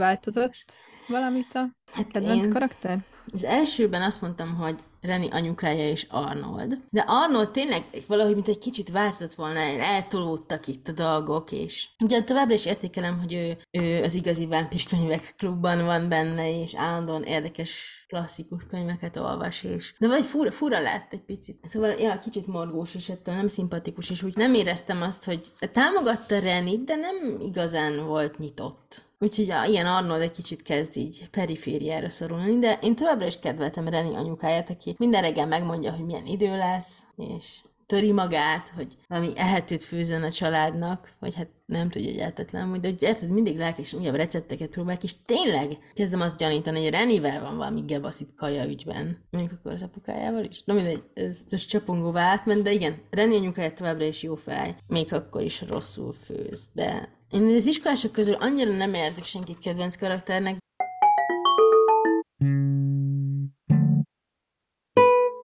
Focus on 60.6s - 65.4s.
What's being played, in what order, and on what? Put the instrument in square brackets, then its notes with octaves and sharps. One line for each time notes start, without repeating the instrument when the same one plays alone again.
[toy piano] F#5
G#5
F5
F4
C#6
A4
A4
A5
E4
[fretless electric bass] C#3
D3 F3 G#3 A3
[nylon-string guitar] B4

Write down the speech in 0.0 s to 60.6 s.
változott valamit a hát kedvenc én... karakter? Az elsőben azt mondtam, hogy Reni anyukája és Arnold. De Arnold tényleg valahogy, mint egy kicsit változott volna, eltolódtak itt a dolgok, és ugye továbbra is értékelem, hogy ő, ő az igazi vámpírkönyvek klubban van benne, és állandóan érdekes klasszikus könyveket olvas, és de vagy fura, fura lett egy picit. Szóval, ja, kicsit morgós, és ettől nem szimpatikus, és úgy nem éreztem azt, hogy támogatta Renit, de nem igazán volt nyitott. Úgyhogy a, ilyen Arnold egy kicsit kezd így perifériára szorulni, de én továbbra is kedveltem Reni anyukáját, aki minden reggel megmondja, hogy milyen idő lesz, és töri magát, hogy valami ehetőt főzön a családnak, vagy hát nem tudja, hogy eltetlen, hogy de érted, mindig lelkesen újabb recepteket próbálják, és tényleg kezdem azt gyanítani, hogy Renivel van valami gebaszit kaja ügyben. Mondjuk akkor az apukájával is. Na mindegy, ez, ez csapongóvá átment, de igen, Reni anyukája továbbra is jó fej, még akkor is rosszul főz, de én az iskolások közül annyira nem érzik senkit kedvenc karakternek,